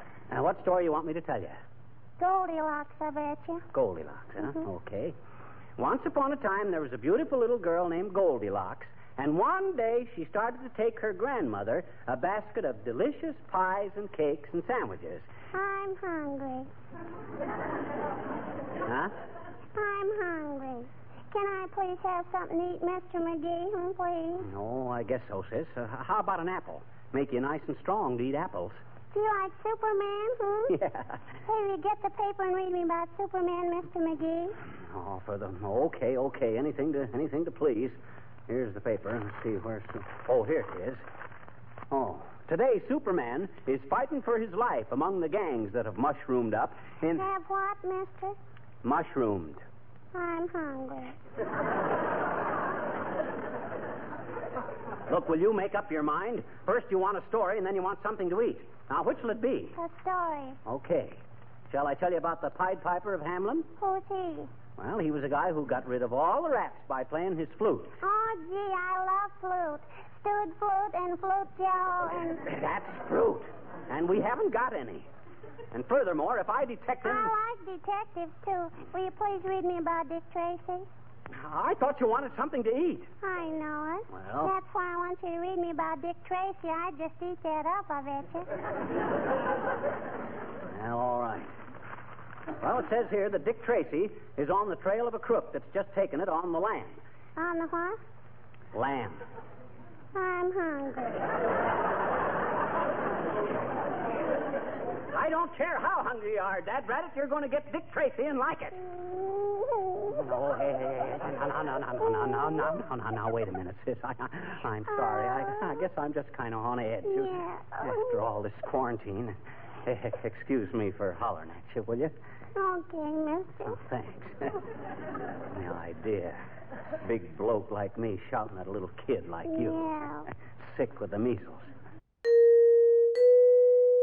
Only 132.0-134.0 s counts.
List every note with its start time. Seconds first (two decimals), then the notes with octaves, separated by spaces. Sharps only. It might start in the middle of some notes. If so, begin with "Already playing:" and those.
132.25 A#4
133.15 B4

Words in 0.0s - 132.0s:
Now, what story you want me to tell you? Goldilocks, I bet you. Goldilocks, huh? Okay. Once upon a time, there was a beautiful little girl named Goldilocks, and one day she started to take her grandmother a basket of delicious pies and cakes and sandwiches. I'm hungry. Huh? I'm hungry. Can I please have something to eat, Mr. McGee? Hmm, please? Oh, I guess so, sis. Uh, how about an apple? Make you nice and strong to eat apples. Do you like Superman? Hmm? Yeah. Hey, will you get the paper and read me about Superman, Mr. McGee? Oh, for the okay, okay, anything to anything to please. Here's the paper. Let's see where's. Oh, here it is. Oh, today Superman is fighting for his life among the gangs that have mushroomed up in Have what, mister? Mushroomed. I'm hungry. Look, will you make up your mind? First you want a story, and then you want something to eat. Now, which will it be? A story. Okay. Shall I tell you about the Pied Piper of Hamelin? Who's he? Well, he was a guy who got rid of all the rats by playing his flute. Oh, gee, I love flute. Stewed flute and flute jello and... That's fruit. And we haven't got any. And furthermore, if I detect oh, any... I like detectives, too. Will you please read me about Dick Tracy? I thought you wanted something to eat. I know it. Well- That's why I want you to read me about Dick Tracy. I'd just eat that up, I bet you. Well, all right. Well, it says here that Dick Tracy is on the trail of a crook that's just taken it on the land. On the what? Land. I'm hungry. I don't care how hungry you are, Dad Rabbit. You're going to get Dick Tracy and like it. Oh, hey, hey, hey. Now, now, now, now, now, now, now, now, now, now, wait a minute, sis. I, I'm sorry. I, I guess I'm just kind of on edge. Yeah. After all this quarantine. Excuse me for hollering at you, will you? Okay, mister. Oh, thanks. the idea. Big bloke like me shouting at a little kid like you. Yeah. Sick with the measles.